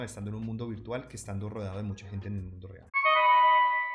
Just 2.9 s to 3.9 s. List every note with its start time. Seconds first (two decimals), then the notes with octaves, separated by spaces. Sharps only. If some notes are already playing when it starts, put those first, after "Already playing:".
2.95 C#6
3.05 D#5
3.15 B5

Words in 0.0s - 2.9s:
Estando en un mundo virtual que estando rodeado de mucha gente en el mundo real.